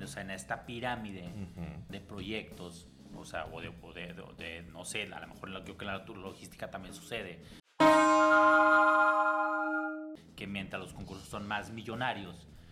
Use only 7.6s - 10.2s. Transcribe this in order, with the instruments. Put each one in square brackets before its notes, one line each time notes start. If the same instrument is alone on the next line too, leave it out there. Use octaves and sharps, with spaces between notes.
[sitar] D#4 [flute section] G#5 D#6 F6 [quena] C6